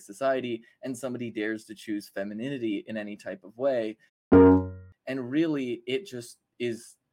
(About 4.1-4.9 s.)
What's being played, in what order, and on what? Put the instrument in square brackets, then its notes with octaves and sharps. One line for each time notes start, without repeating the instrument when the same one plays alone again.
[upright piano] F#2 A#4